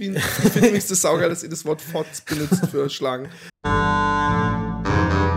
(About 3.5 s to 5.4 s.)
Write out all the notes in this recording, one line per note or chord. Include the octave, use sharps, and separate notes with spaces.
G1 G2 D3 E3
A1 A2 F3
G2
F2 G#2 C3 E3
G2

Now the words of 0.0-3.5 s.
Wie, ich finde übrigens das saugeil, dass ihr das Wort Fotz benutzt für Schlagen.